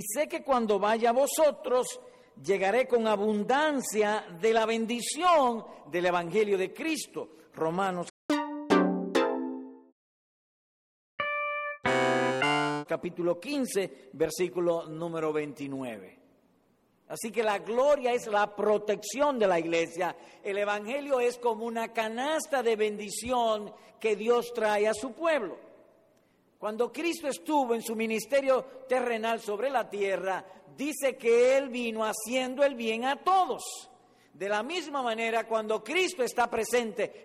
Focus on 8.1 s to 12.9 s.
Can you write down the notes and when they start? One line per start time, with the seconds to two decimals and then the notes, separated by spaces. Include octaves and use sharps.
8.30 D4 A#5
8.70 F#3 A3 C4 D4 G4
9.15 C4 E4 G#4 A#4 A5
11.20 D5
11.86 C3 B3 E4 F#4
12.42 D3 F5 F#5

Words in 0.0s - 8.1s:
sé que cuando vaya a vosotros, llegaré con abundancia de la bendición del Evangelio de Cristo. Romanos